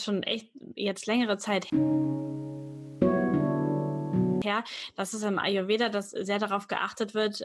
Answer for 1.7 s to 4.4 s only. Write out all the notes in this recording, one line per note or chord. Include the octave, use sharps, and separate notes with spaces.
C#3 C#4 D#4
F#3 G3 B3 E4 F#4 C#5
D3 D4 E4
B2 F#3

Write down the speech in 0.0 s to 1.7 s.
schon echt jetzt längere Zeit